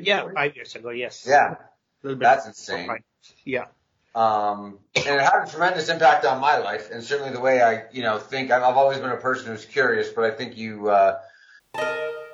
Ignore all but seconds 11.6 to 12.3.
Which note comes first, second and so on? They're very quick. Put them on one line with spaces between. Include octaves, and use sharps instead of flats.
A5 D#5 A#4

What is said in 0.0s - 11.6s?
Yeah, four? five years ago. Yes. Yeah. That's insane. Yeah. Um, and it had a tremendous impact on my life and certainly the way I, you know, think. I've, I've always been a person who's curious, but I think you, uh,